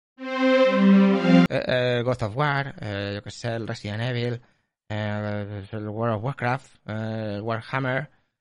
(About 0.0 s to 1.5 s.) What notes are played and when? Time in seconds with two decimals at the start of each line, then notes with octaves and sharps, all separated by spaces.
0.16 C4 C5
0.63 G3
1.09 F3 C4 F5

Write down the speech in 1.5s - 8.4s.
Eh, eh, Ghost of War, eh, yo que sé, el Resident Evil, el World of Warcraft, el Warhammer,